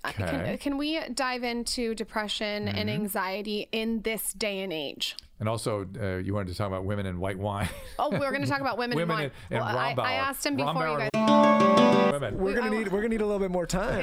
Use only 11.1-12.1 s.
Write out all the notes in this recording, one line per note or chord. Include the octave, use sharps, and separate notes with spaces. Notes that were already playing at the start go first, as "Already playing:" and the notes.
A3
D4
C#5
G3
B3
G3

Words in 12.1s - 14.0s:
women. We're gonna need we're gonna need a little bit more time.